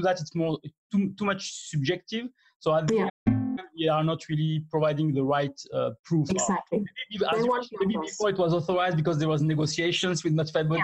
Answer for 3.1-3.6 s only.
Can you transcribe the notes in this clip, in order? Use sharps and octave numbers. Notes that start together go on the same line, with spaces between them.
A2 A3 C4